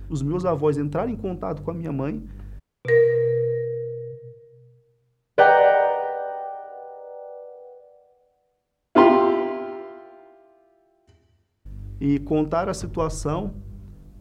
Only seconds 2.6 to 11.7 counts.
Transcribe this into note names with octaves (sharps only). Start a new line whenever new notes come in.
B2 A#4
B4 D5 D#5 F#5 G5 A#5
E4 F4 G4 C6